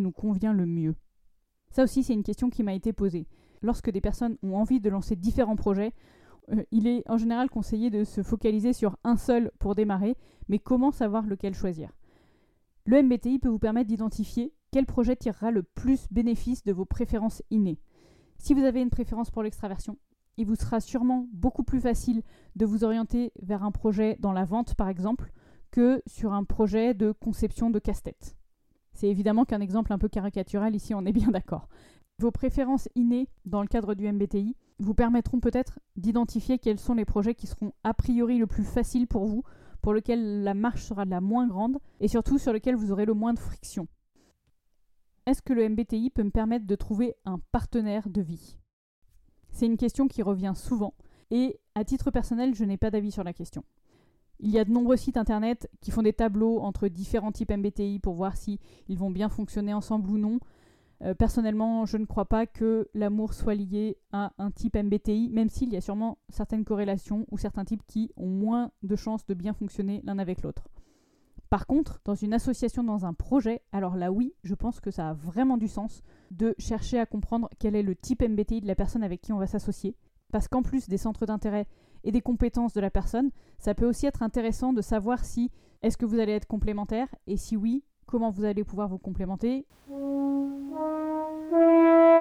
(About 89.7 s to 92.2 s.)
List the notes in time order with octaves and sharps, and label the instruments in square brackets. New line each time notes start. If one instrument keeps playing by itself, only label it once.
[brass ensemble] C#4
D#4
E4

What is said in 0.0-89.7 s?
nous convient le mieux? Ça aussi, c'est une question qui m'a été posée. Lorsque des personnes ont envie de lancer différents projets, il est en général conseillé de se focaliser sur un seul pour démarrer, mais comment savoir lequel choisir? Le MBTI peut vous permettre d'identifier quel projet tirera le plus bénéfice de vos préférences innées. Si vous avez une préférence pour l'extraversion, il vous sera sûrement beaucoup plus facile de vous orienter vers un projet dans la vente, par exemple, que sur un projet de conception de casse-tête. C'est évidemment qu'un exemple un peu caricatural ici, on est bien d'accord. Vos préférences innées dans le cadre du MBTI vous permettront peut-être d'identifier quels sont les projets qui seront a priori le plus faciles pour vous, pour lesquels la marche sera la moins grande et surtout sur lesquels vous aurez le moins de friction. Est-ce que le MBTI peut me permettre de trouver un partenaire de vie? C'est une question qui revient souvent, et à titre personnel, je n'ai pas d'avis sur la question. Il y a de nombreux sites internet qui font des tableaux entre différents types MBTI pour voir si ils vont bien fonctionner ensemble ou non. Euh, personnellement, je ne crois pas que l'amour soit lié à un type MBTI, même s'il y a sûrement certaines corrélations ou certains types qui ont moins de chances de bien fonctionner l'un avec l'autre. Par contre, dans une association, dans un projet, alors là oui, je pense que ça a vraiment du sens de chercher à comprendre quel est le type MBTI de la personne avec qui on va s'associer. Parce qu'en plus des centres d'intérêt et des compétences de la personne, ça peut aussi être intéressant de savoir si est-ce que vous allez être complémentaire et si oui, comment vous allez pouvoir vous complémenter